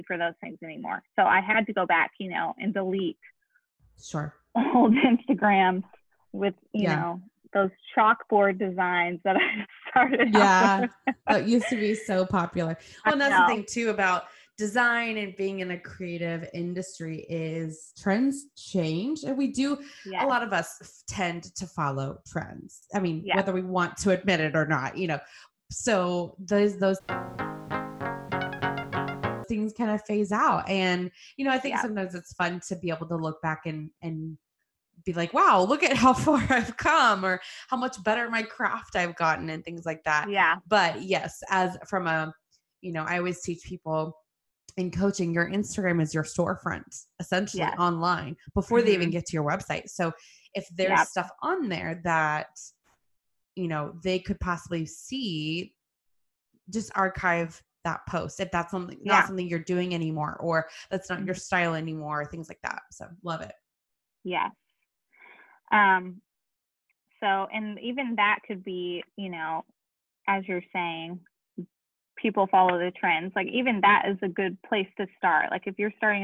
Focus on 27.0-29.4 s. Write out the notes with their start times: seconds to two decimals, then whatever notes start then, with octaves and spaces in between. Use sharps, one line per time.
27.09 A#2 F#3 C4 F5
27.39 D#3 G#3 C4
27.71 D#3 G#3 C4
28.01 C#3 F#3 A#3
28.32 C#3 F#3 A#3 F5
28.41 F#5
28.53 G#5
28.62 C#3 F#3 A#3 F#5
28.77 F5
28.93 C#3 F#3 A#3 C#5
29.08 F5
29.23 A#2 G#3 C4 C#5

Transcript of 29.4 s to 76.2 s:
things kind of phase out and you know i think yeah. sometimes it's fun to be able to look back and and be like wow look at how far i've come or how much better my craft i've gotten and things like that yeah but yes as from a you know i always teach people in coaching your instagram is your storefront essentially yes. online before mm-hmm. they even mm-hmm. get to your website so if there's yep. stuff on there that you know they could possibly see just archive that post if that's something yeah. not something you're doing anymore or that's not your mm-hmm. style anymore things like that so love it yes um so and even that could be you know as you're saying people follow the trends like even that is a good place to start like if you're starting